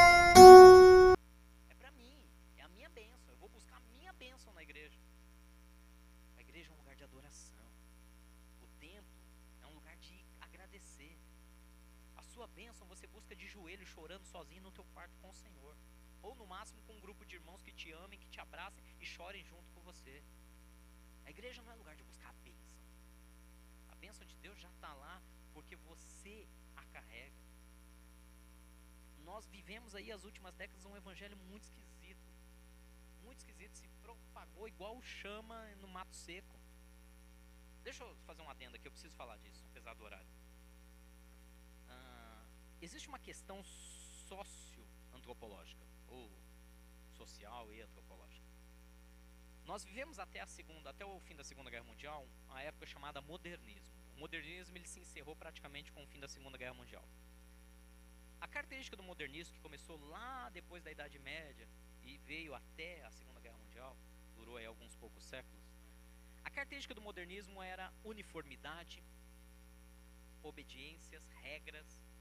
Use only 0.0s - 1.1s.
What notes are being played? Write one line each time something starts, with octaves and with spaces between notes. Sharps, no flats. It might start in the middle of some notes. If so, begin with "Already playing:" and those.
Already playing: F4
F#4